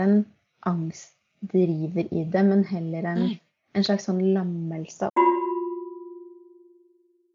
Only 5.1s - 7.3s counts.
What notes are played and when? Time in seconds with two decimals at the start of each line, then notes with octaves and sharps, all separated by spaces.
5.16 F4 F#4 B5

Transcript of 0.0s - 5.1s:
en angstdriver i det, men heller en, en slags sånn lammelse